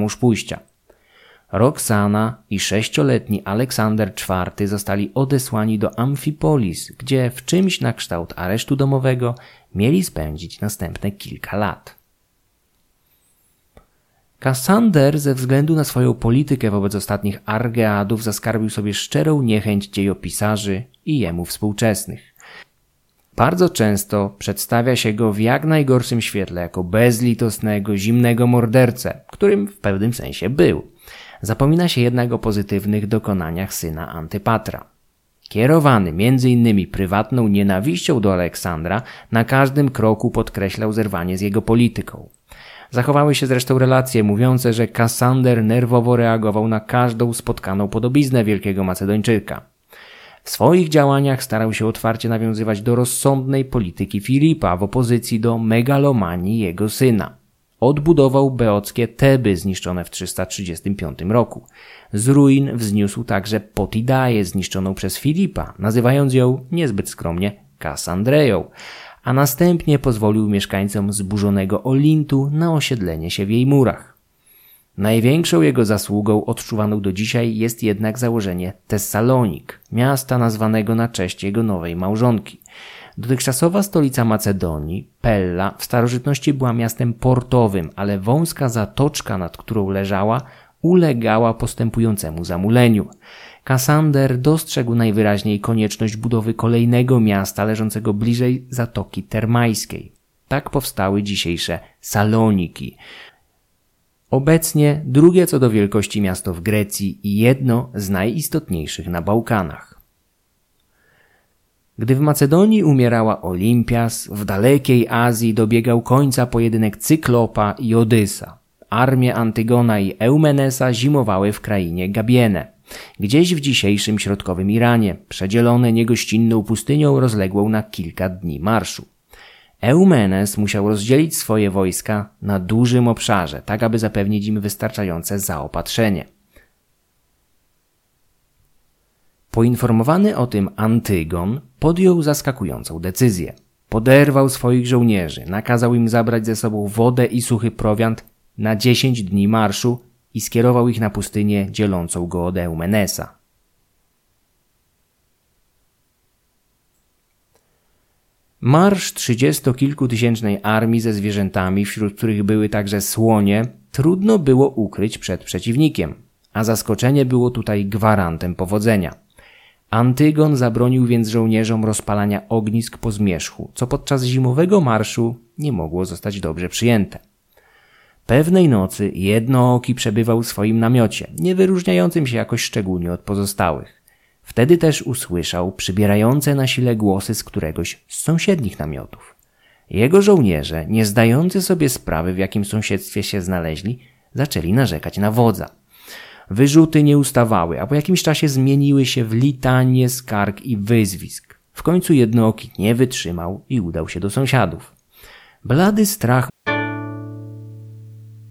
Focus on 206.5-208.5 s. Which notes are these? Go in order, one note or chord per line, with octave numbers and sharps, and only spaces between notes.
A2 D4 C#5 D5